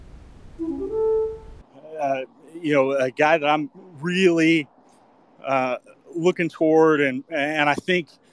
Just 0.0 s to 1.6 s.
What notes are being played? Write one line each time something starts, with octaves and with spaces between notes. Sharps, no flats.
E4
C#4
G4
A4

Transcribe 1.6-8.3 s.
uh, you know, a guy that I'm really uh, looking toward, and and I think